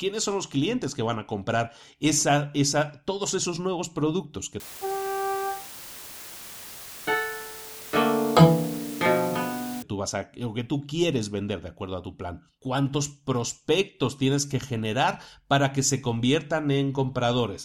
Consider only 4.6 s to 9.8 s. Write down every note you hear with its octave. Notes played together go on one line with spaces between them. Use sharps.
G4
A4 F#5
D3 A3 A#3
E3
B2 F3
B3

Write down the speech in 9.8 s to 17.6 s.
tú vas a, o que tú quieres vender de acuerdo a tu plan? ¿Cuántos prospectos tienes que generar para que se conviertan en compradores?